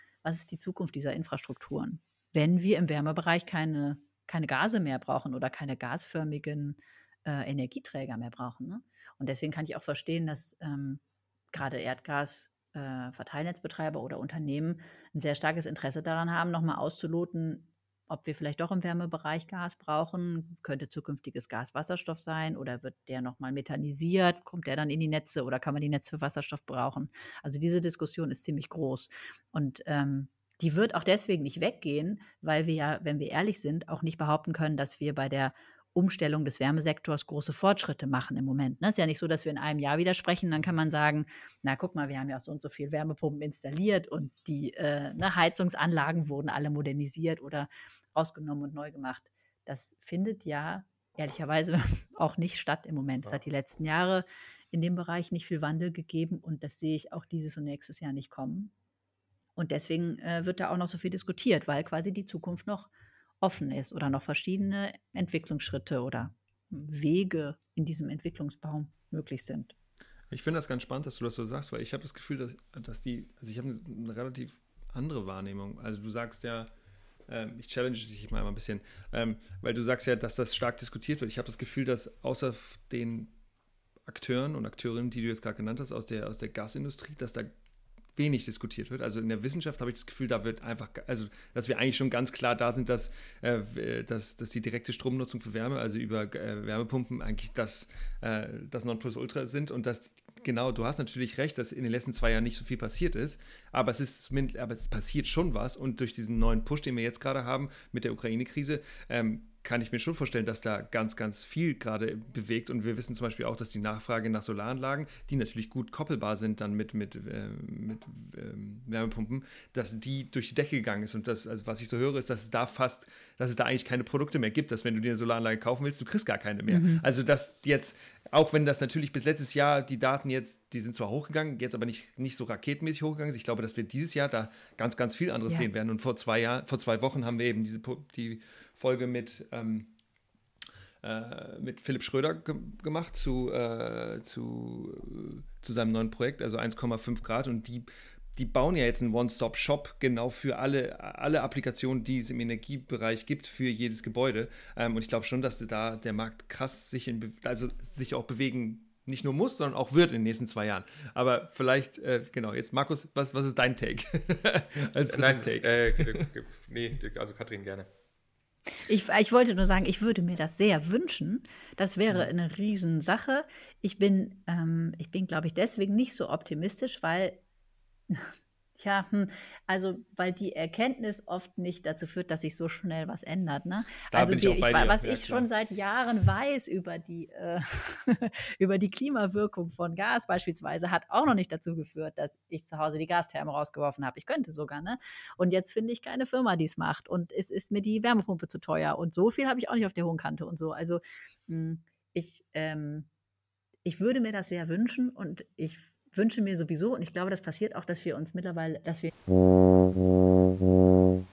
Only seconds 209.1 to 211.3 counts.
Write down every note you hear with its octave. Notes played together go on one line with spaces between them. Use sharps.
F#2
F#2
F#2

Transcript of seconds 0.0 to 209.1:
Was ist die Zukunft dieser Infrastrukturen? Wenn wir im Wärmebereich keine keine Gase mehr brauchen oder keine gasförmigen äh, Energieträger mehr brauchen. Ne? Und deswegen kann ich auch verstehen, dass ähm, gerade Erdgas äh, Verteilnetzbetreiber oder Unternehmen ein sehr starkes Interesse daran haben, nochmal auszuloten, ob wir vielleicht doch im Wärmebereich Gas brauchen. Könnte zukünftiges Gas Wasserstoff sein oder wird der nochmal methanisiert? Kommt der dann in die Netze oder kann man die Netze für Wasserstoff brauchen? Also diese Diskussion ist ziemlich groß. Und ähm, die wird auch deswegen nicht weggehen, weil wir ja, wenn wir ehrlich sind, auch nicht behaupten können, dass wir bei der Umstellung des Wärmesektors große Fortschritte machen im Moment. Ne? Es ist ja nicht so, dass wir in einem Jahr widersprechen, dann kann man sagen, na guck mal, wir haben ja so und so viel Wärmepumpen installiert und die äh, ne, Heizungsanlagen wurden alle modernisiert oder rausgenommen und neu gemacht. Das findet ja ehrlicherweise auch nicht statt im Moment. Es hat die letzten Jahre in dem Bereich nicht viel Wandel gegeben und das sehe ich auch dieses und nächstes Jahr nicht kommen. Und deswegen äh, wird da auch noch so viel diskutiert, weil quasi die Zukunft noch offen ist oder noch verschiedene Entwicklungsschritte oder Wege in diesem Entwicklungsbaum möglich sind. Ich finde das ganz spannend, dass du das so sagst, weil ich habe das Gefühl, dass, dass die, also ich habe eine relativ andere Wahrnehmung. Also du sagst ja, ähm, ich challenge dich mal ein bisschen, ähm, weil du sagst ja, dass das stark diskutiert wird. Ich habe das Gefühl, dass außer den Akteuren und Akteurinnen, die du jetzt gerade genannt hast, aus der, aus der Gasindustrie, dass da wenig diskutiert wird. Also in der Wissenschaft habe ich das Gefühl, da wird einfach, also dass wir eigentlich schon ganz klar da sind, dass, äh, dass, dass die direkte Stromnutzung für Wärme, also über äh, Wärmepumpen eigentlich das, äh, das Nonplusultra sind und dass genau, du hast natürlich recht, dass in den letzten zwei Jahren nicht so viel passiert ist, aber es ist aber es passiert schon was und durch diesen neuen Push, den wir jetzt gerade haben mit der Ukraine-Krise, ähm, kann ich mir schon vorstellen, dass da ganz, ganz viel gerade bewegt. Und wir wissen zum Beispiel auch, dass die Nachfrage nach Solaranlagen, die natürlich gut koppelbar sind dann mit, mit, äh, mit äh, Wärmepumpen, dass die durch die Decke gegangen ist. Und das, also was ich so höre, ist, dass es da fast, dass es da eigentlich keine Produkte mehr gibt, dass wenn du dir eine Solaranlage kaufen willst, du kriegst gar keine mehr. Mhm. Also dass jetzt, auch wenn das natürlich bis letztes Jahr die Daten jetzt, die sind zwar hochgegangen, jetzt aber nicht, nicht so raketenmäßig hochgegangen sind. Ich glaube, dass wir dieses Jahr da ganz, ganz viel anderes ja. sehen werden. Und vor zwei Jahren, vor zwei Wochen haben wir eben diese die Folge mit ähm, äh, mit Philipp Schröder ge gemacht zu, äh, zu, zu seinem neuen Projekt, also 1,5 Grad. Und die, die bauen ja jetzt einen One-Stop-Shop genau für alle, alle Applikationen, die es im Energiebereich gibt, für jedes Gebäude. Ähm, und ich glaube schon, dass da der Markt krass sich, in, also sich auch bewegen nicht nur muss, sondern auch wird in den nächsten zwei Jahren. Aber vielleicht, äh, genau, jetzt Markus, was, was ist dein Take? Als Nein, Take. Äh, nee, also Katrin gerne. Ich, ich wollte nur sagen, ich würde mir das sehr wünschen. Das wäre eine Riesensache. Ich bin, ähm, ich bin, glaube ich, deswegen nicht so optimistisch, weil Tja, hm, also weil die Erkenntnis oft nicht dazu führt, dass sich so schnell was ändert. Ne? Da also die, ich, was ja, ich schon seit Jahren weiß über die äh, über die Klimawirkung von Gas beispielsweise, hat auch noch nicht dazu geführt, dass ich zu Hause die Gastherme rausgeworfen habe. Ich könnte sogar, ne? Und jetzt finde ich keine Firma, die es macht. Und es ist mir die Wärmepumpe zu teuer. Und so viel habe ich auch nicht auf der hohen Kante und so. Also mh, hm, ich ähm, ich würde mir das sehr wünschen und ich wünsche mir sowieso, und ich glaube, das passiert auch, dass wir uns mittlerweile, dass wir